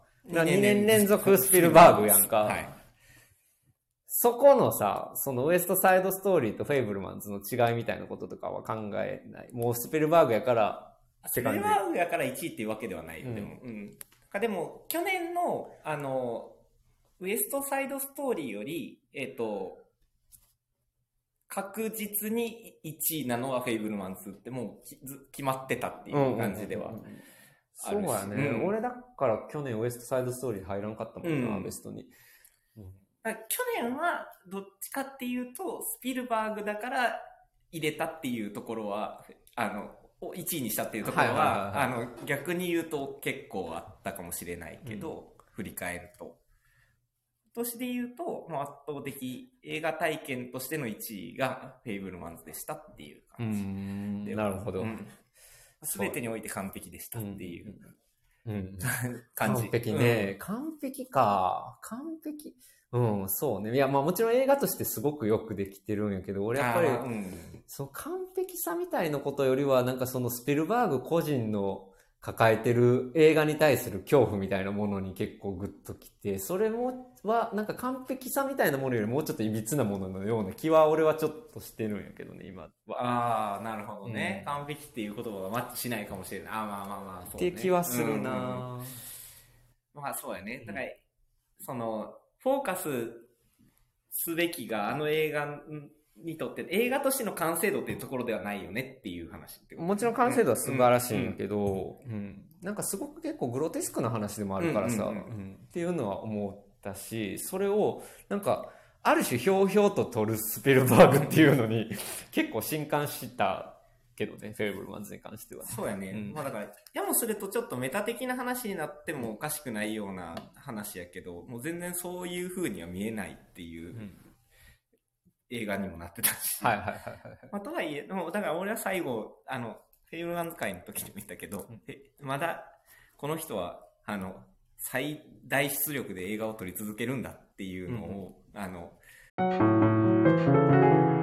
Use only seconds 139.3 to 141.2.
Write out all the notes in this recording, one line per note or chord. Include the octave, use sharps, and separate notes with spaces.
F#3 F#5
A2
A2
F#3
E3 C5
C#3
A4
C#3 F#4
G#4
E3